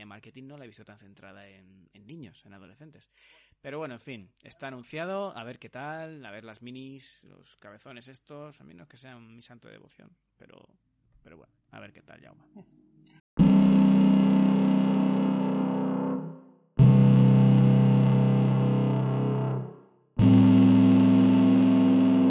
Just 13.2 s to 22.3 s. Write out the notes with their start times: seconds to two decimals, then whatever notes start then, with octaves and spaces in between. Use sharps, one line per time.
13.39 E3 G3 C4
16.79 C3 E3 G3
20.19 A2 G3 C4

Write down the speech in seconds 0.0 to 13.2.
de marketing no la he visto tan centrada en, niños, en adolescentes. Pero bueno, en fin, está anunciado, a ver qué tal, a ver las minis, los cabezones estos, a mí no es que sean mi santo de devoción, pero, pero bueno, a ver qué tal, Jauma.